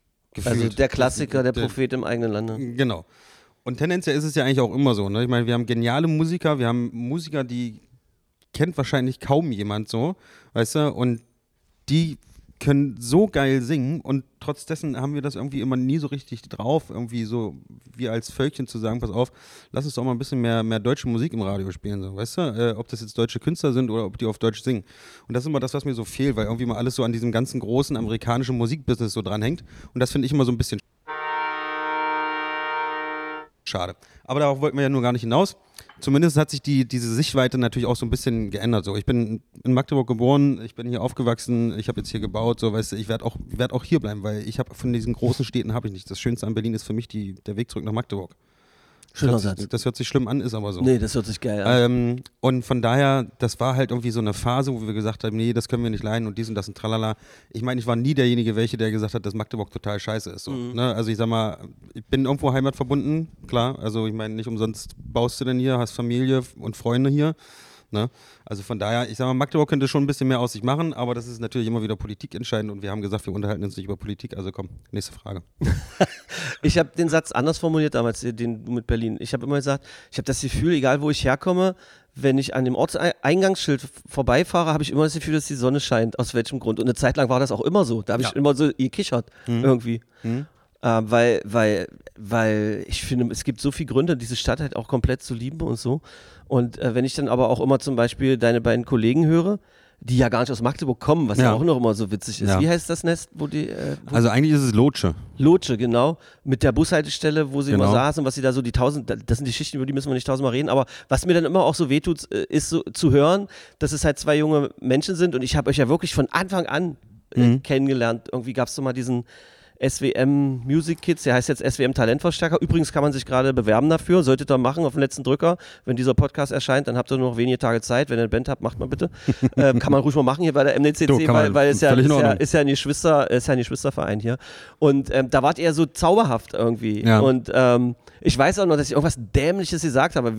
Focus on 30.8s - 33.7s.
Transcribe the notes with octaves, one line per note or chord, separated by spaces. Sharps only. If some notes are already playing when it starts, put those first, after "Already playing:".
D#3 D#4 F#4 A4 A#4